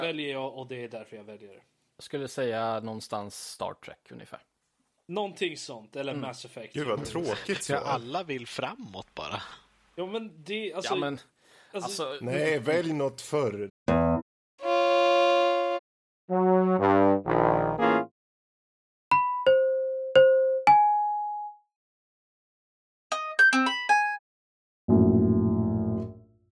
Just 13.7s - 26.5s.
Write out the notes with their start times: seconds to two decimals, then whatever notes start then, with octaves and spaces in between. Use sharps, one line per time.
13.88 E2
14.62 F4 C#5
16.31 F#3
16.79 G2
17.26 A#1 D#3
17.79 A2 E3 A#3 C#4 F4 G#4
19.11 B5
19.47 C5
20.16 C5
20.67 G#5
23.12 D#5
23.39 G6
23.53 C4
23.66 B5
23.89 G#5
24.88 A#1 F#2 A2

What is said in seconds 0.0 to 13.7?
väljer jag och det är därför jag väljer det. Skulle säga någonstans Star Trek ungefär. Någonting sånt, eller mm. Mass Effect. Gud vad tråkigt. Så. alla vill framåt bara. Ja men det, alltså. Ja, men Alltså, alltså, nej, välj något förr.